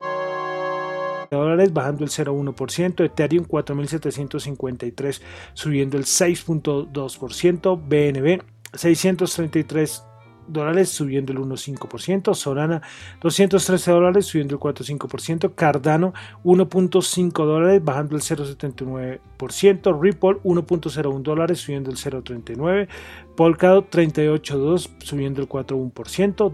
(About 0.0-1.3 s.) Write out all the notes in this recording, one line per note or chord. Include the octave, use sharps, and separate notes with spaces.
D#3 F#3 C#5 C6